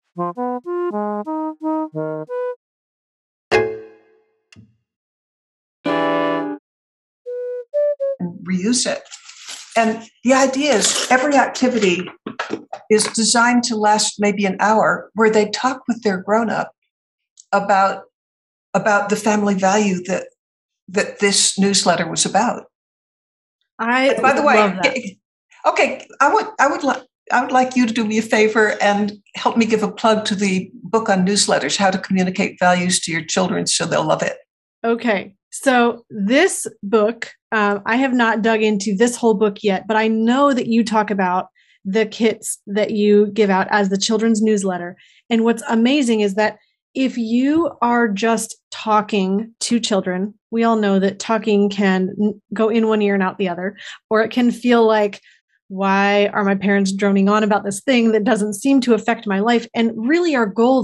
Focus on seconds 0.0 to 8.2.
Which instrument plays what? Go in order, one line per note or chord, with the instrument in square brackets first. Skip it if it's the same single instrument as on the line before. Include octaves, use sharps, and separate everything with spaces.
[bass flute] F3
B3
F4
G#3
D#4
D#4
D#3
B4
[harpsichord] A2 F#4 C5 G#5
[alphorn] E3 [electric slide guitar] D4 G4 G#4 [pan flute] D5
[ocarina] B4
D5
C#5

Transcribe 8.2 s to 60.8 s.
and reuse it. And the idea is every activity is designed to last maybe an hour where they talk with their grown up about about the family value that that this newsletter was about. I by the way, okay, I would I would like I would like you to do me a favor and help me give a plug to the book on newsletters, how to communicate values to your children so they'll love it. Okay. So this book, um, I have not dug into this whole book yet, but I know that you talk about the kits that you give out as the children's newsletter. And what's amazing is that if you are just talking to children, we all know that talking can go in one ear and out the other, or it can feel like, why are my parents droning on about this thing that doesn't seem to affect my life? And really, our goal,